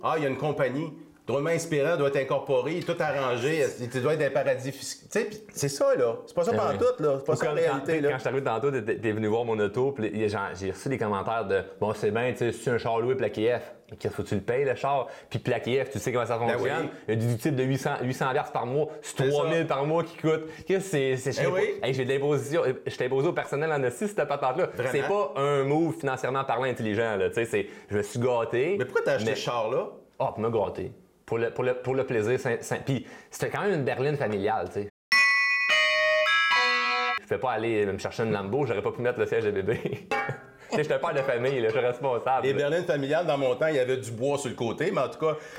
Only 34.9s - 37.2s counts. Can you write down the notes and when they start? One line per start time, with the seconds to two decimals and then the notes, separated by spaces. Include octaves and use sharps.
35.12 C#6 B6 C#7 D#7
35.70 D#5 C7 D7 F#7
36.26 E6 G#6 D7
36.52 F#5 B5 C#6 B6